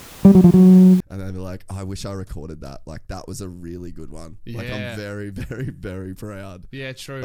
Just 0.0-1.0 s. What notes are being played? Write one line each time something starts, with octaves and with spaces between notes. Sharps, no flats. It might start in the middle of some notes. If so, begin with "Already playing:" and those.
G3
F#3
F3
F#3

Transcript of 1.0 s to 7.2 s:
And then they're like, I wish I recorded that. Like that was a really good one. Like Yeah. I'm very, very, very proud Yeah, true.